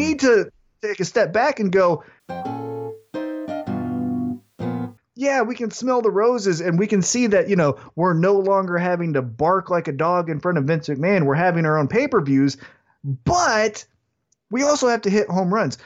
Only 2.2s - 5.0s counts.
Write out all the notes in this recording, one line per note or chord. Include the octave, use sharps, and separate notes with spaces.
F2 C5 G5
A#2 C#4 G#4 A4
D#4 C5 D5 E5
D4 D#5 F5
E2 G2 B2 F4 F#4
F2 A#2 F3 B3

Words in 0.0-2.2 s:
need to take a step back and go,